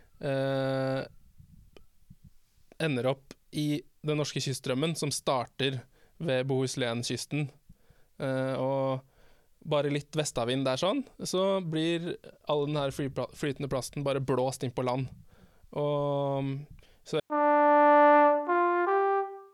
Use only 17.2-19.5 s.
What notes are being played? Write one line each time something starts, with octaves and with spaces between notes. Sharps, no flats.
D4
F4
G4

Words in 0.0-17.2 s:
eh, Ender opp i den norske kyststrømmen, som starter ved Bohuslän-kysten. Eh, og bare litt vestavind der sånn, så blir all den her flytende plasten bare blåst inn på land. Og så